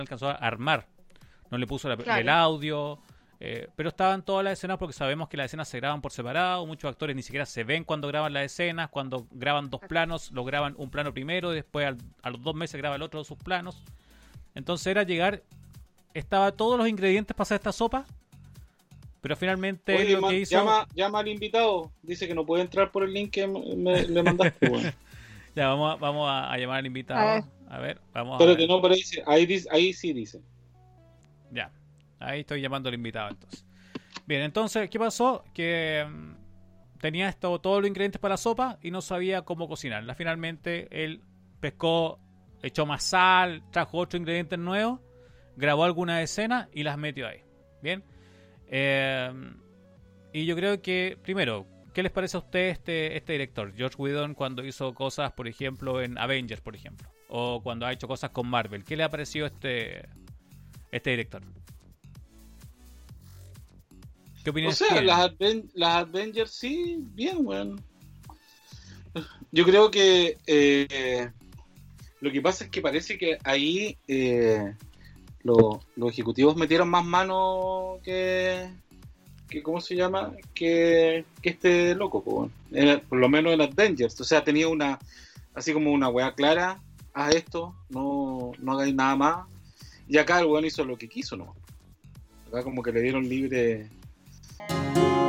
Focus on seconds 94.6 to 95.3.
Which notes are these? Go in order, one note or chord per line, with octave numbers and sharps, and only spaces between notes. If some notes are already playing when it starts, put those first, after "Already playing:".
Already playing: G#3
C#3 F4 G#4
F#3 F4 G#4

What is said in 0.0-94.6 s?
alcanzó a armar, no le puso la- Claro. el audio, eh, pero estaban todas las escenas porque sabemos que las escenas se graban por separado, muchos actores ni siquiera se ven cuando graban las escenas, cuando graban dos planos, lo graban un plano primero, después al- a los dos meses graba el otro de sus planos. Entonces era llegar, estaba todos los ingredientes para hacer esta sopa, pero finalmente Oye, lo que hizo... llama, llama al invitado. Dice que no puede entrar por el link que me, me- le mandaste. Ya, vamos a, vamos a, a llamar al invitado. A ver. A ver, vamos a Espérate, ver. no, pero ahí, dice- ahí, dice- ahí sí dice. Ya, ahí estoy llamando al invitado entonces. Bien, entonces, ¿qué pasó? Que mm, tenía esto, todos los ingredientes para la sopa y no sabía cómo cocinarla. Finalmente, él pescó, echó más sal, trajo otros ingredientes nuevos, grabó algunas escenas y las metió ahí. Bien. Eh, y yo creo que, primero, ¿qué les parece a usted este, este director? George Whedon cuando hizo cosas, por ejemplo, en Avengers, por ejemplo. O cuando ha hecho cosas con Marvel. ¿Qué le ha parecido este, este director? ¿Qué O sea, las, Adven- las Avengers sí, bien, weón. Yo creo que eh, lo que pasa es que parece que ahí eh, lo- los ejecutivos metieron más mano que, que ¿cómo se llama? Que, que este loco, po, por lo menos en Avengers. O sea, tenía una, así como una weá clara, haz esto, no, no hagáis nada más. Y acá el weón hizo lo que quiso, ¿no? Acá como que le dieron libre